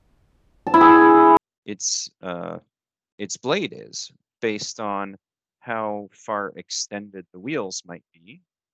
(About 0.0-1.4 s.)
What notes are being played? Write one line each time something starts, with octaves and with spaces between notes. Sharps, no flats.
A5
E4
G#4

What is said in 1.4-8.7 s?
its uh, its blade is based on how far extended the wheels might be